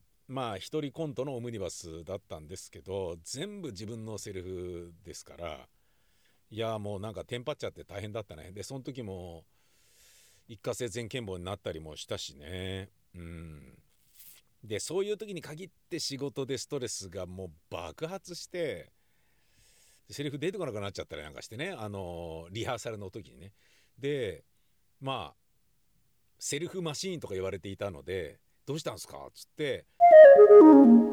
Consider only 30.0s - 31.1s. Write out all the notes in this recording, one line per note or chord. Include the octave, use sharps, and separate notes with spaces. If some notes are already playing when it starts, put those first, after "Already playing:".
F5
D#5
C#5
G#4
G#4
D#4
C#4
A#3